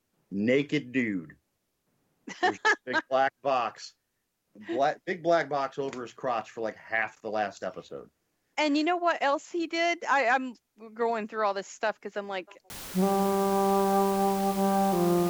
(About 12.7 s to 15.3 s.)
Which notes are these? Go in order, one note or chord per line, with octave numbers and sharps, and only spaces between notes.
F#3
G3
G3
F3